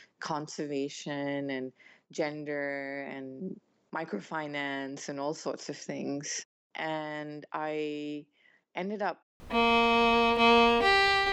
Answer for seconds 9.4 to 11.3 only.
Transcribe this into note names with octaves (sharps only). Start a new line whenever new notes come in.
A#3
A#3
G4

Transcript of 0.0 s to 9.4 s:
conservation and gender and microfinance and all sorts of things. And I ended up